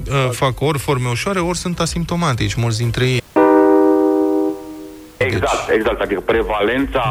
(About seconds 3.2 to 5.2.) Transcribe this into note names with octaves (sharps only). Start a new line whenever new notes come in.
D#4 G4 B4